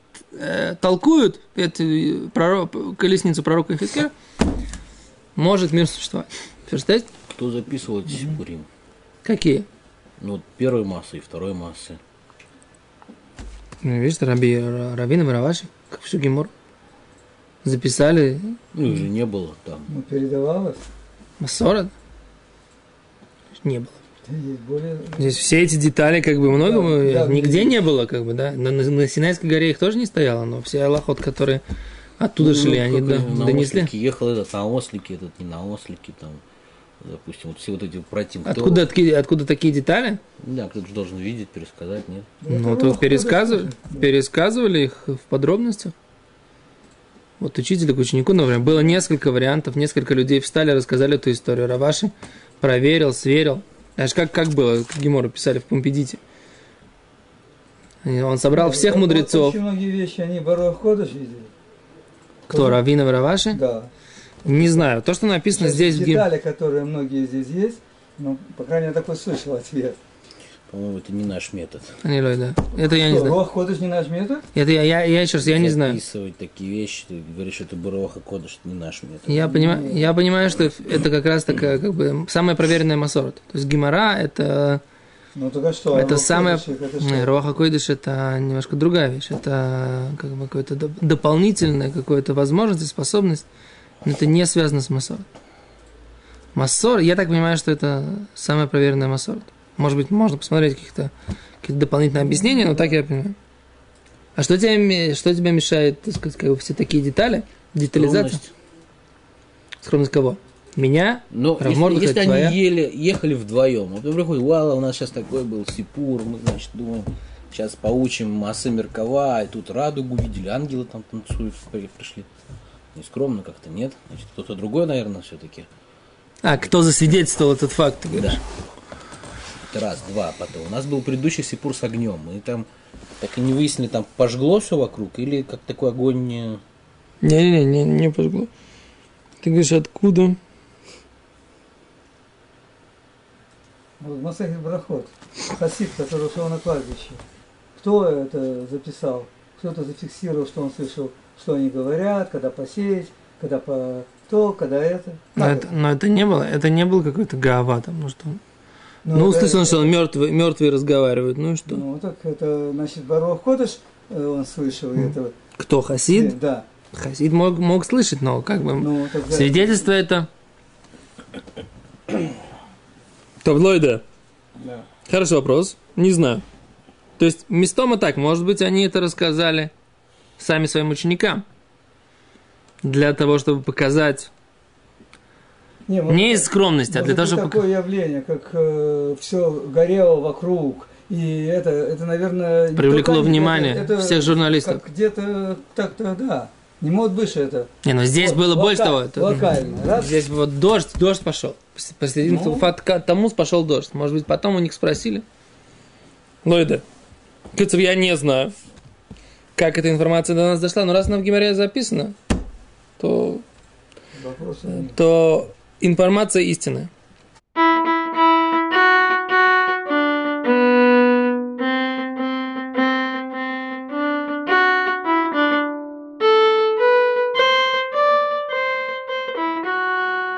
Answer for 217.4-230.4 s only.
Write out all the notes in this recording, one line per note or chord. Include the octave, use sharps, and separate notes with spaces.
E4
E4
E4
F#4
F#4
D4
B3
C4
C4
C4
C4
D4
F#4
E4
D4
A4
B4
C5
D5
C5
C5
E4
F#4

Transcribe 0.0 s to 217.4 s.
э, толкуют эту пророк, колесницу пророка Хискера, может мир существовать. Кто записывал эти сипурим? Какие? Ну, первой массы и второй массы. Ну, видишь, Раби, Равина Раваши, как всю Гимор. Записали. Ну, их же не было там. Ну, передавалось. Массора? Не было. Есть более... Здесь все эти детали, как бы, много, Да, да, нигде есть. не было, как бы, да. На, на- на Синайской горе их тоже не стояло, но все аллахот, которые оттуда шли, они Ну, как на донесли. ослике ехал этот на ослике, этот не на ослике, там, допустим, вот все вот эти против. кто- Откуда, откуда, откуда такие детали? Да, кто-то же должен видеть, пересказать, нет? Ну, то Рох пересказывали, пересказывали их в подробностях. Вот учителю к ученику, например, было несколько вариантов, несколько людей встали, рассказали эту историю. Раваши проверил, сверил. Знаешь, как, как было, как Гемора писали в Помпедите. Он собрал всех Вот- вот мудрецов. Очень многие вещи, они Барух Ходыш видели. Кто, Равина Раваши? Да. Не знаю. То, что написано здесь в Гем... Детали, которые многие здесь есть, ну, по крайней мере, такой слышал ответ. По-моему, это не наш метод. Не, да. Это я не знаю. Руах Ходыш не наш метод? Это я, я, я еще раз, я не знаю. Записывать такие вещи, ты говоришь, что это Бароха Кодыш, это не наш метод. Я понимаю, я понимаю, что это как раз такая, как бы, самая проверенная масорот. То есть гемора это, Ну, только что? это Руах самое... Ходыш, это что? Роха Койдыш это немножко другая вещь. Это как бы какое-то доп- дополнительная какая-то возможность и способность. Но это не связано с массор. Массор, я так понимаю, что это самая проверенная массор. Может быть, можно посмотреть каких-то какие дополнительные объяснения, но так я понимаю. А что тебе, что тебе мешает, так сказать, как бы все такие детали? Детализация? Скромность. Скромность кого? Меня? Рав если, если они твоя? ели, ехали вдвоем, вот приходит, вау, у нас сейчас такой был Сипур, мы, значит, думаем, сейчас поучим массы Меркова, и тут радугу видели, ангелы там танцуют, при- пришли. Не скромно как-то, нет? Значит, кто-то другой, наверное, все-таки. А, кто засвидетельствовал этот факт, ты говоришь? Да. Это раз, два, потом. У нас был предыдущий Сипур с огнем. Мы там так и не выяснили, там пожгло все вокруг, или как такой огонь не... Не-не-не, не, не пожгло. Ты говоришь, откуда? Вот Масахид Брахот, Хасид, который ушел на кладбище. Кто это записал? Кто-то зафиксировал, что он слышал, что они говорят, когда посеять, когда по то, когда это. Но Как это, но это не было, это не был какой-то гава ну что. Ну, Ну, это- услышал, что он мертвый, мертвые разговаривают, ну и что? Ну, так это, значит, Барух Кодыш, э, он слышал и это. Кто, Хасид? Да. Хасид мог, мог слышать, но как бы Ну, тогда... свидетельство это... Таблоида. Да. Хороший вопрос, не знаю. То есть, местома так, может быть, они это рассказали сами своим ученикам. Для того, чтобы показать Не, вот не из скромности, а для может того, чтобы... такое явление, как все горело вокруг, и это, это наверное... Привлекло только внимание это- это всех журналистов. Где-то так-то, да. Не может быть, что это... Не, ну здесь Вот, было лока- больше того. это- Локально, раз. Здесь вот дождь, дождь пошел. Последим Ну. Тамус пошел дождь. Может быть, потом у них спросили. Ну. Кажется, я не знаю, как эта информация до нас дошла. Но раз она в Гимаре записана, то, нет. то информация истинная.